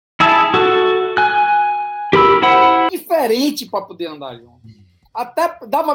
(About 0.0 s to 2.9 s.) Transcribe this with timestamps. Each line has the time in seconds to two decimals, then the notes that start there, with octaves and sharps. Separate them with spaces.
0.20 E4 G#4 E5 A5
0.54 F#4 A4
1.17 G#5 F#6
2.13 G4 A#4 B5 E6
2.42 E4 C5 F#5 B5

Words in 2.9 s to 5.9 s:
diferente para poder andar junto. Até dava